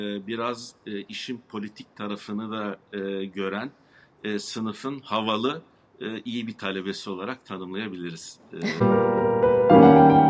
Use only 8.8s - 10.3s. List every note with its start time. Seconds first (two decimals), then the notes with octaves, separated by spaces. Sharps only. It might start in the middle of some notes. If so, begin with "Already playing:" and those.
Already playing: A#2 G3 B3
8.91 A#4
9.17 A#4
9.43 B4
9.70 D#3 G3 A#3 C#4 F5
9.83 F#5
9.96 G5
10.10 G5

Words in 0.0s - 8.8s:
biraz e, işin politik tarafını da e, gören e, sınıfın havalı e, iyi bir talebesi olarak tanımlayabiliriz e,